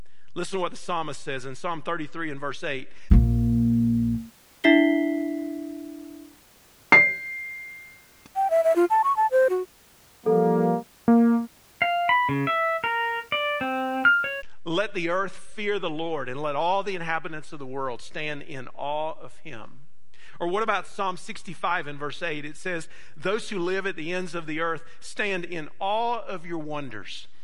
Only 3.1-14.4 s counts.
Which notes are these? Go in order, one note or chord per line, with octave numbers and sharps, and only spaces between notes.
A#1 A#3
D4 E4 E5 B6 C7 G7
C7
G5
E5
E5
F4
A5
C#6
A5
C5
F#4
F3 G3 A#3 A4
A#3
F5
B5
C#3
E5
A#4
D5
C4
F6
C#5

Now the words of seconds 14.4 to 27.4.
Let the earth fear the Lord, and let all the inhabitants of the world stand in awe of him. Or what about Psalm 65 and verse 8? It says, Those who live at the ends of the earth stand in awe of your wonders.